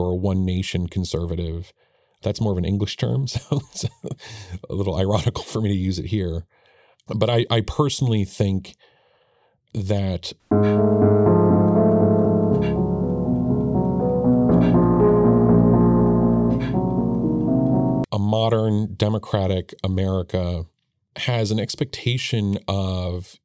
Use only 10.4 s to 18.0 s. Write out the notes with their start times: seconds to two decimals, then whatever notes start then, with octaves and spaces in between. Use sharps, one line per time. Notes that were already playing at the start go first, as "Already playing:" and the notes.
10.51 G#2
10.77 A3
11.02 G#2
11.26 F3
11.50 G#2
11.75 A3
12.01 G#2
12.25 F3
12.51 C#2
12.76 F#3
13.01 B3
13.26 B2
13.50 C#2
13.75 F#3
14.00 B3
14.24 B2
14.49 A#1
14.74 F3
15.00 G#3
15.24 A#2
15.49 A#1
15.74 F3
15.98 G#3
16.23 A#2
16.48 C3
16.74 F#3
16.98 A#3
17.24 D#3
17.48 C3
17.73 F#3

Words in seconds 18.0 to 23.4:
a modern democratic America has an expectation of